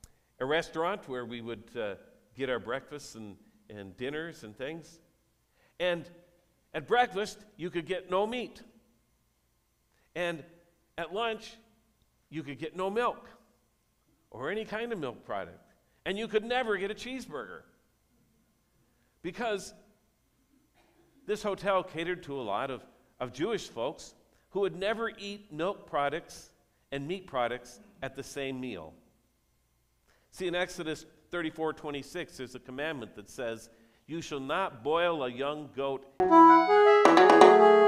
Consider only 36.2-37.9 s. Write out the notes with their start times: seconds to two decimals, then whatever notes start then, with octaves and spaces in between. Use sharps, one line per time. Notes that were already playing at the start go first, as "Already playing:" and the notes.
Already playing: F#3
36.30 E4
36.49 F#5
36.68 G#4
36.86 E5
37.05 E3 C#5
37.17 F#3
37.23 G#4
37.30 E3
37.41 F#3 A3
37.60 G#4